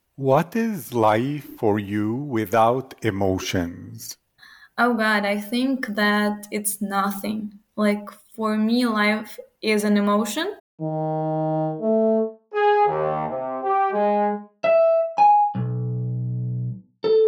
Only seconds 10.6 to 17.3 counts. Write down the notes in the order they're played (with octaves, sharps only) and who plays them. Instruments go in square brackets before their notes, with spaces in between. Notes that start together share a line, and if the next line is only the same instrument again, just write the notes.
[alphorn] D#3
A3
[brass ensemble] G#4
D#2
C3
G4
G#3
[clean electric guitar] E5
G#5
B1
A4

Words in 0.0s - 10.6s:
What is life for you without emotions Oh God, I think that it's nothing. Like for me, life is an emotion.